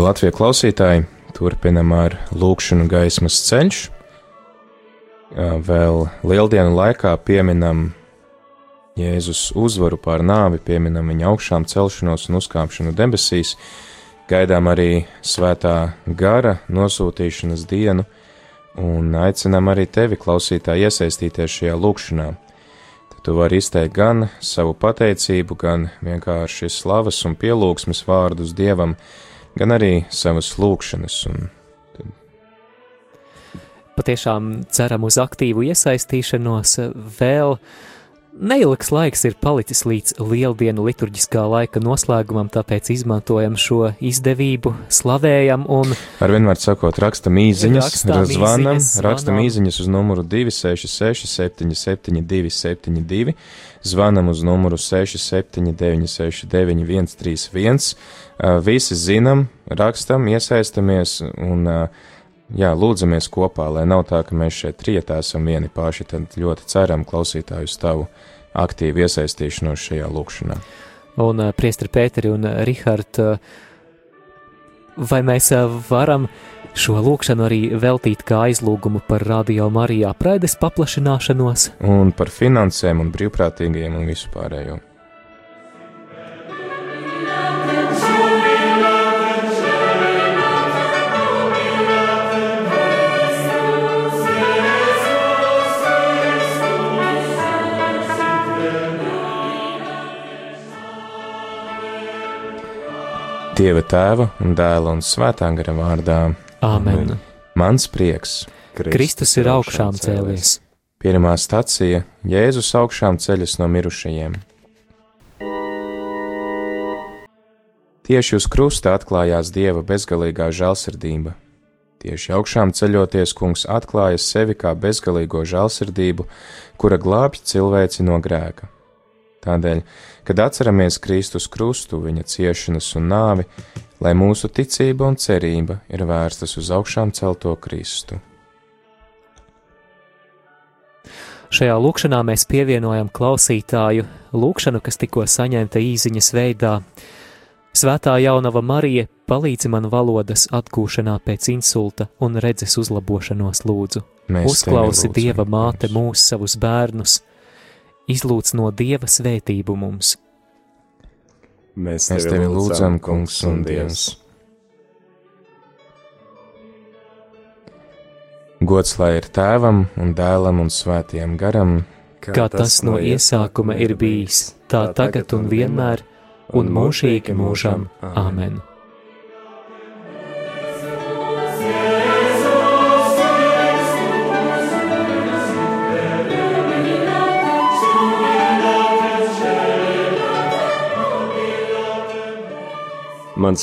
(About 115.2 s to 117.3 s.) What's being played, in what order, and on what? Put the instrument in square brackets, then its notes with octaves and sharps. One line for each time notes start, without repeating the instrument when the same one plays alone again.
[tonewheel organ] G#3 D#4 G4 B4 A#5 B5